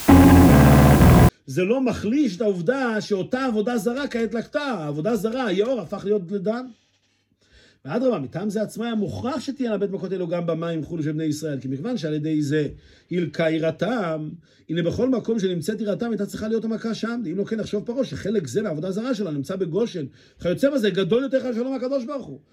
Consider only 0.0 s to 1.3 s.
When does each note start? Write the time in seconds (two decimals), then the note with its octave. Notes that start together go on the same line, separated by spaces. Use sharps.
0.09 E1 F2 C4 C#4
0.49 D2 C3
0.99 F1 B1 E2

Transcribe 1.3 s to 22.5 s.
זה לא מחליש את העובדה שאותה עבודה זרה כעת לקטה. העבודה זרה, היאור, הפך להיות לדם. ואדרבה, מטעם זה עצמה היה מוכרח שתהיינה בית מכות אלו גם במים חולו של בני ישראל, כי מכיוון שעל ידי זה הילקה יראתם, הנה בכל מקום שנמצאת יראתם הייתה צריכה להיות המכה שם, אם לא כן לחשוב פרעה שחלק זה מהעבודה זרה שלה נמצא בגושן, וכיוצא בזה גדול יותר חשוב מהקדוש ברוך הוא.